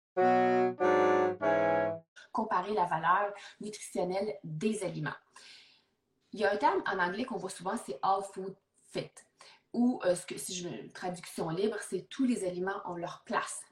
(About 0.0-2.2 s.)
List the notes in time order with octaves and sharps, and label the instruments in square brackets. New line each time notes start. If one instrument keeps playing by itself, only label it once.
[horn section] B2 F#3 F#4
G#2 F#3 D4
G#2 E3 C#4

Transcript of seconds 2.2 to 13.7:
comparer la valeur nutritionnelle des aliments. Il y a un terme en anglais qu'on voit souvent, c'est all food fit ou euh, si je veux une traduction libre, c'est tous les aliments ont leur place